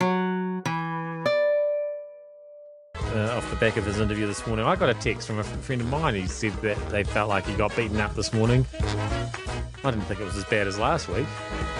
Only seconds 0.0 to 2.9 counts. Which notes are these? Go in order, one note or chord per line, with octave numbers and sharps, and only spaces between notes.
F#3
E3
D5